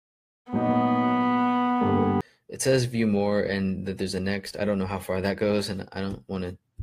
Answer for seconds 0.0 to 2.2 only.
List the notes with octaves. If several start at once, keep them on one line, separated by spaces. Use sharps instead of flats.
A#2 F#3 A#3 B3 D#4
G2 D3 G3 A#3